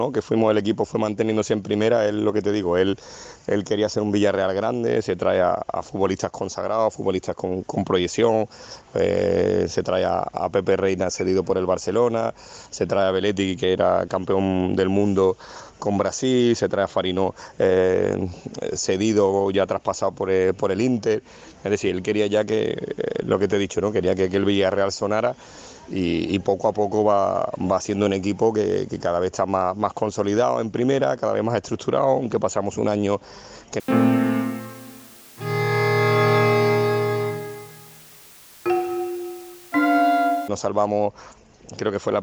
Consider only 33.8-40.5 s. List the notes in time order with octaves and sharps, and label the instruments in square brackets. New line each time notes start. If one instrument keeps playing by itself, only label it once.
[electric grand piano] A#2 A3 C4
[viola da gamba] A#2 D#3 G#4
[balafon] F4 F#5
[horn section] C#4 B4 F5 [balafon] D4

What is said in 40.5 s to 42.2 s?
nos salvamos, creo que fue la